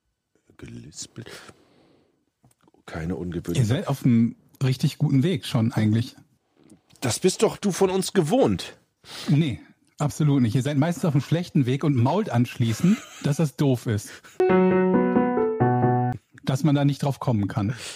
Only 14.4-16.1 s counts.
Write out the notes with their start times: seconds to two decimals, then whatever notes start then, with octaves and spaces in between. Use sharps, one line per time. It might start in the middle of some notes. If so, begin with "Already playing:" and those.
Already playing: F#4
14.49 F#3
14.71 F#3
14.94 B3
15.15 B3
15.37 A4
15.60 B2
15.82 B2